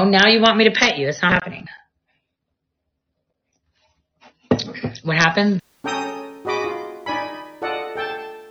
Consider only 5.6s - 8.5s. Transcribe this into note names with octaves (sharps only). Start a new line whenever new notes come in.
C#4 A4 G5 A#5 D#6
F#4 G#4 D#5 B5 D6
F4
D#4 D5 G#5 B5
F4 A4 D5 D#5 F#5
A4 G5 A5